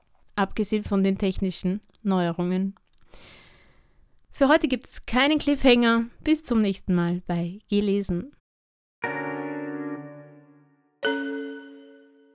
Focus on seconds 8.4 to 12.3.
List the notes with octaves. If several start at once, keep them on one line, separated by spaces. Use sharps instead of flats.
D3 C#4 D4 F#4 A#4
C#4 A4 C#5